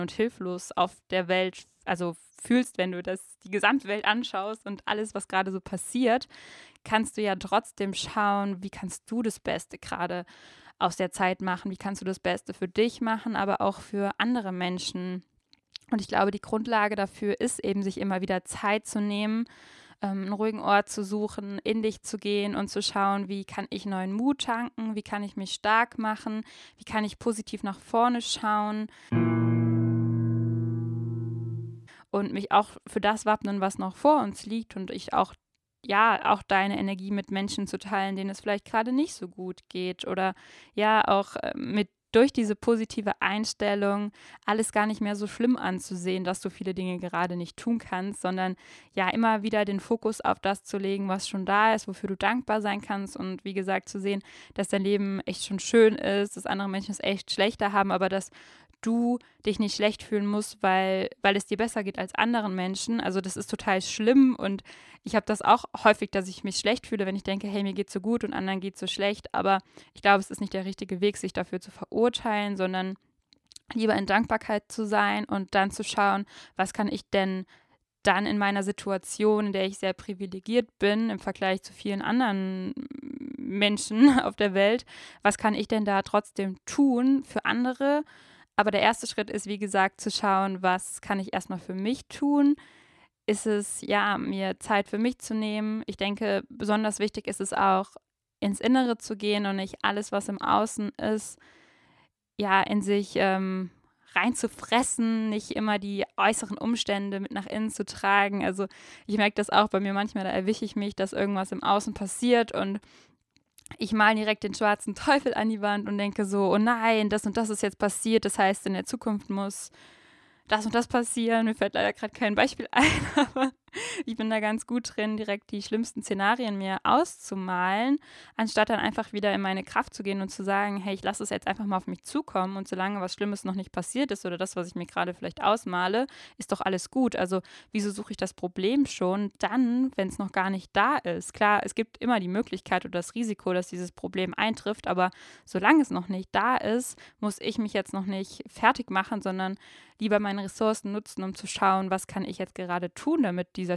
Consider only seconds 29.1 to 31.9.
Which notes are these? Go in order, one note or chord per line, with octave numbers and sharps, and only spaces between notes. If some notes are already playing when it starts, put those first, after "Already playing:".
A#2 E3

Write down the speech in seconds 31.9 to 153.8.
und mich auch für das wappnen, was noch vor uns liegt und ich auch ja, auch deine Energie mit Menschen zu teilen, denen es vielleicht gerade nicht so gut geht oder ja, auch äh, mit durch diese positive Einstellung alles gar nicht mehr so schlimm anzusehen, dass du viele Dinge gerade nicht tun kannst, sondern ja immer wieder den Fokus auf das zu legen, was schon da ist, wofür du dankbar sein kannst und wie gesagt zu sehen, dass dein Leben echt schon schön ist, dass andere Menschen es echt schlechter haben, aber dass du dich nicht schlecht fühlen musst, weil, weil es dir besser geht als anderen Menschen. Also das ist total schlimm und ich habe das auch häufig, dass ich mich schlecht fühle, wenn ich denke, hey, mir geht so gut und anderen geht so schlecht. Aber ich glaube, es ist nicht der richtige Weg, sich dafür zu verurteilen, sondern lieber in Dankbarkeit zu sein und dann zu schauen, was kann ich denn dann in meiner Situation, in der ich sehr privilegiert bin im Vergleich zu vielen anderen Menschen auf der Welt, was kann ich denn da trotzdem tun für andere? Aber der erste Schritt ist, wie gesagt, zu schauen, was kann ich erstmal für mich tun. Ist es, ja, mir Zeit für mich zu nehmen. Ich denke, besonders wichtig ist es auch, ins Innere zu gehen und nicht alles, was im Außen ist, ja, in sich ähm, reinzufressen, nicht immer die äußeren Umstände mit nach innen zu tragen. Also ich merke das auch bei mir manchmal, da erwische ich mich, dass irgendwas im Außen passiert und ich male direkt den schwarzen Teufel an die Wand und denke so, oh nein, das und das ist jetzt passiert, das heißt, in der Zukunft muss das und das passieren. Mir fällt leider gerade kein Beispiel ein, aber ich bin da ganz gut drin, direkt die schlimmsten Szenarien mir auszumalen, anstatt dann einfach wieder in meine Kraft zu gehen und zu sagen, hey, ich lasse es jetzt einfach mal auf mich zukommen und solange was Schlimmes noch nicht passiert ist oder das, was ich mir gerade vielleicht ausmale, ist doch alles gut. Also wieso suche ich das Problem schon dann, wenn es noch gar nicht da ist? Klar, es gibt immer die Möglichkeit oder das Risiko, dass dieses Problem eintrifft, aber solange es noch nicht da ist, muss ich mich jetzt noch nicht fertig machen, sondern lieber meine Ressourcen nutzen, um zu schauen, was kann ich jetzt gerade tun, damit dieser